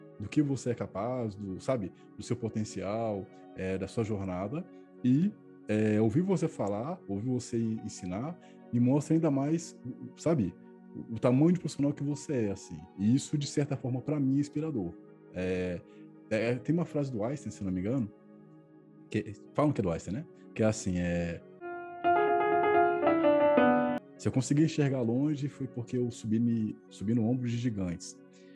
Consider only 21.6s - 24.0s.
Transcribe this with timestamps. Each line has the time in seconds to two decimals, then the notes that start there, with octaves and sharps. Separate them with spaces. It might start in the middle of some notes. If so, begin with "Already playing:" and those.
Already playing: F4
22.04 F4
22.16 G#4
22.28 F4
22.40 G#4
22.52 F4
22.63 G#4
22.74 F4
23.02 D4
23.07 E4
23.24 D4
23.40 D4
23.57 B3